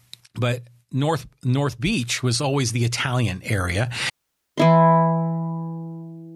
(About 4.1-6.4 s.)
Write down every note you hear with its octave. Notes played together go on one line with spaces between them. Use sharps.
E3 E4 C6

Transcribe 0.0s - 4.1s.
but North North Beach was always the Italian area,